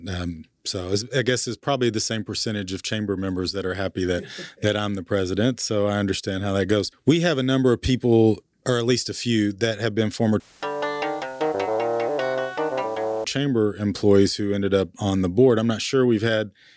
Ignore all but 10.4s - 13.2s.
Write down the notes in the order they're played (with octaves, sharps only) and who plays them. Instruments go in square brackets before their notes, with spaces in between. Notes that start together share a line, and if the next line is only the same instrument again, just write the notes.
[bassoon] D3 [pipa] G3
[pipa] D4
D#3
C3
[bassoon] D#3 [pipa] F#3
[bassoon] G2
[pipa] F#3
[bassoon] A2
[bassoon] A#2 [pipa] D#3
[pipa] D#3
[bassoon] D3
[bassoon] C3 [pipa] F#4
[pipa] F#4
[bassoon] D#3 [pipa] D4
[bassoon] C3
[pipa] G3
[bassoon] A2
[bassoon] A2 [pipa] F#3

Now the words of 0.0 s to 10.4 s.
Um, so I guess it's probably the same percentage of chamber members that are happy that, that I'm the president. So I understand how that goes. We have a number of people or at least a few that have been former